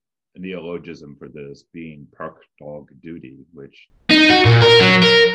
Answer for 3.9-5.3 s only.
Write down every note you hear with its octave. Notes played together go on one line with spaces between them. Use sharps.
D#4
F#4
A#2
A#4
F#3
A#4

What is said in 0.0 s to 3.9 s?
a neologism for this being park dog duty, which